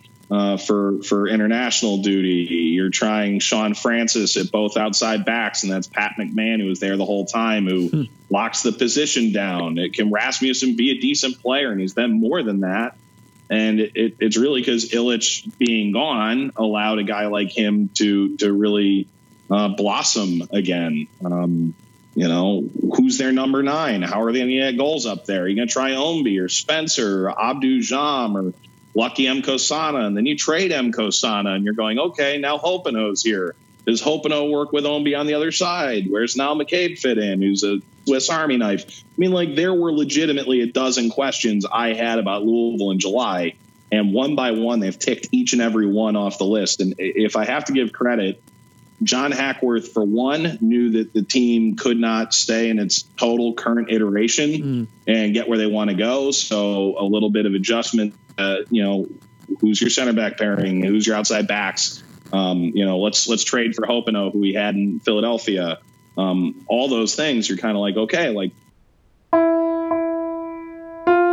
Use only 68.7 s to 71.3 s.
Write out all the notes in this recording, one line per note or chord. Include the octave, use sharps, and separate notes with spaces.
E4
E4
F4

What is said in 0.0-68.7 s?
uh, for for international duty. You're trying Sean Francis at both outside backs, and that's Pat McMahon who was there the whole time, who locks the position down. It can Rasmussen be a decent player, and he's been more than that. And it, it, it's really because Illich being gone allowed a guy like him to to really uh, blossom again. Um, you know, who's their number nine? How are they going to get goals up there? Are you going to try Ownby or Spencer or Abdou Thiam or Lucky Mkosana? And then you trade Mkosana and you're going, okay, now Hoppenot's here. Does Hoppenot work with Ownby on the other side? Where's now McCabe fit in, who's a Swiss Army knife? I mean, like, there were legitimately a dozen questions I had about Louisville in July. And one by one, they've ticked each and every one off the list. And if I have to give credit, John Hackworth, for one, knew that the team could not stay in its total current iteration and get where they want to go. So a little bit of adjustment. Uh, you know, who's your center back pairing? Who's your outside backs? Um, you know, let's let's trade for Hoppenot, who we had in Philadelphia. Um, all those things, you're kind of like, okay, like